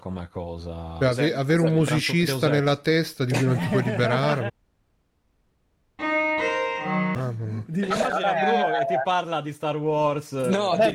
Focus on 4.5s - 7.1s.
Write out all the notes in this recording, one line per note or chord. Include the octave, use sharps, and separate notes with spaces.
D#4
A#4 C5
D#3 F#3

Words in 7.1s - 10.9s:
mamma Immagina Bruno che ti parla di Star Wars. No, eh, ti